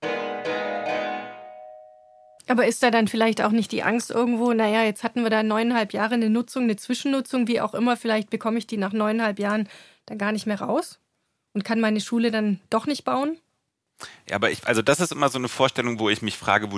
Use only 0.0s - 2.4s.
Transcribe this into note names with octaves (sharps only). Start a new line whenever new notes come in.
A#2 G#3 B3 D#4 A#4 D5
A#2 G#3 B3 D#4 B4 D#5
D5 F5
F5 G#5
A#2 G#3 B3 D#4 D#5 F#5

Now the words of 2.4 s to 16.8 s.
Aber ist da dann vielleicht auch nicht die Angst irgendwo, naja, jetzt hatten wir da neuneinhalb Jahre eine Nutzung, eine Zwischennutzung, wie auch immer, vielleicht bekomme ich die nach neuneinhalb Jahren dann gar nicht mehr raus und kann meine Schule dann doch nicht bauen? Ja, aber ich, also das ist immer so eine Vorstellung, wo ich mich frage, wo